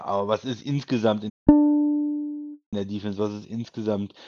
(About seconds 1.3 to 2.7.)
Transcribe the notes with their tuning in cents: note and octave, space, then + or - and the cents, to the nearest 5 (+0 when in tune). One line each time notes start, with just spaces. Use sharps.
D4 +10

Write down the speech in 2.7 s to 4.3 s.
der Defense? Was ist insgesamt